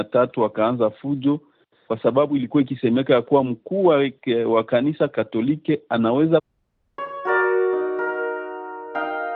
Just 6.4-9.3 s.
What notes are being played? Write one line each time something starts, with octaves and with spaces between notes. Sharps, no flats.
C#5
F#4 A#4 D5
D#4
A#4
D#4 F5 G5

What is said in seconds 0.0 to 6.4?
tatu wakaanza fujo, kwa sababu ilikuwa ikisemeka ya kuwa mkuu wa kanisa Katoliki anaweza